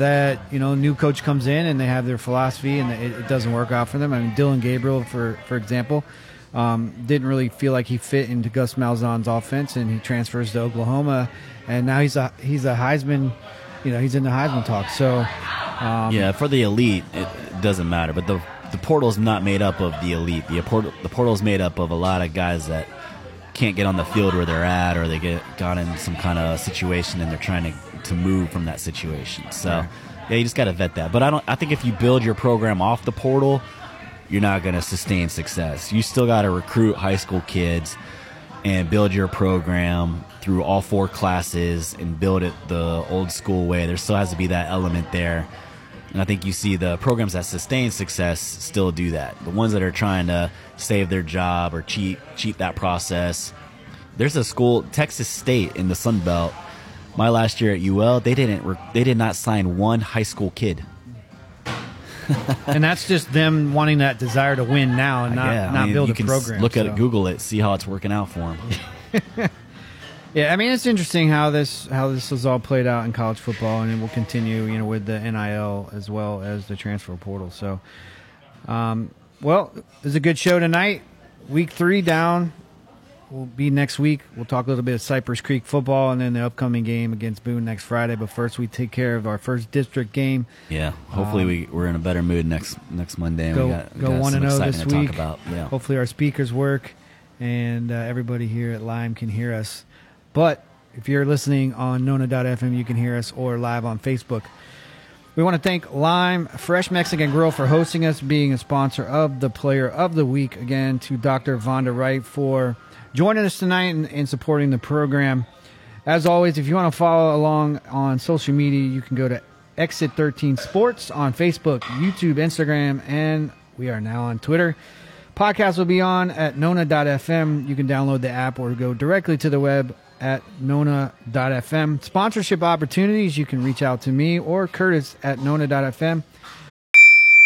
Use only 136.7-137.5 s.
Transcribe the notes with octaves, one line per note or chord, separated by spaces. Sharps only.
D7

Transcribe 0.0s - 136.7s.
that you know, new coach comes in, and they have their philosophy, and it, it doesn't work out for them. I mean, Dillon Gabriel, for for example, um, didn't really feel like he fit into Gus Malzahn's offense, and he transfers to Oklahoma, and now he's a he's a Heisman. You know, he's in the Heisman talk. So, um, yeah, for the elite, it, doesn't matter. But the the portal's not made up of the elite. The portal the portal's made up of a lot of guys that can't get on the field where they're at, or they get got in some kind of situation and they're trying to to move from that situation. So, Right. yeah, you just got to vet that. But I don't. I think if you build your program off the portal, you're not going to sustain success. You still got to recruit high school kids and build your program through all four classes and build it the old school way. There still has to be that element there. And I think you see the programs that sustain success still do that. The ones that are trying to save their job or cheat cheat that process. There's a school, Texas State in the Sun Belt. My last year at UL, they didn't they did not sign one high school kid. and that's just them wanting that desire to win now and not yeah, I not mean, build you a can program. Look at so. it, Google it, see how it's working out for them. Yeah, I mean it's interesting how this how this has all played out in college football, and it will continue, you know, with the NIL as well as the transfer portal. So, um, well, it was a good show tonight. Week three down. We'll be next week. We'll talk a little bit of Cypress Creek football, and then the upcoming game against Boone next Friday. But first, we take care of our first district game. Yeah, hopefully Um, we we're in a better mood next next Monday. go we got, we go got one and zero excitement this to week. Talk about. Yeah. Hopefully our speakers work, and uh, everybody here at Lime can hear us. But if you're listening on Nona.fm, you can hear us or live on Facebook. We want to thank Lime Fresh Mexican Grill for hosting us, being a sponsor of the Player of the Week. Again, to Dr. Vonda Wright for joining us tonight and, and supporting the program. As always, if you want to follow along on social media, you can go to Exit 13 Sports on Facebook, YouTube, Instagram, and we are now on Twitter. Podcast will be on at nona.fm. You can download the app or go directly to the web at nona.fm. Sponsorship opportunities, you can reach out to me or Curtis at nona.fm.